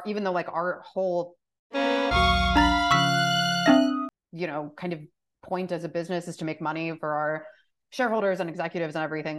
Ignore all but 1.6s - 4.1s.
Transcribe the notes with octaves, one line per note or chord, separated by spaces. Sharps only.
A#3 B3 C#4 B4
A#1 D#2 F#3 F5 C#6 D#6
D4 A#5 B5 A6
C#3 F3 C#6 E6 F#6 B6
C4 D4 E5 D#6 A#6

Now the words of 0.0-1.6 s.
even though like our whole,